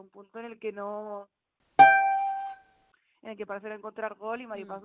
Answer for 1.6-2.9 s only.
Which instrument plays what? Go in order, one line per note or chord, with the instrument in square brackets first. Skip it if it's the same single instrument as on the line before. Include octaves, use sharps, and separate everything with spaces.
[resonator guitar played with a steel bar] G5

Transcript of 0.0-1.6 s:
un punto en el que no